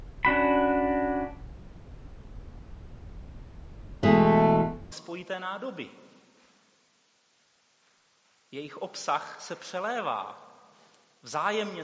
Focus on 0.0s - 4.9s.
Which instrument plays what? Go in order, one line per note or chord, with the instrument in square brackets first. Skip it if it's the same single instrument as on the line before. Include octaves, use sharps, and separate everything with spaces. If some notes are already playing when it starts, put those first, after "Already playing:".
[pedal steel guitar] C#4 D4 F#4 B5
[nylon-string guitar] B2 E3 G#3 [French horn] A3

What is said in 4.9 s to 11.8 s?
spojité nádoby. Jejich obsah se přelévá, vzájemně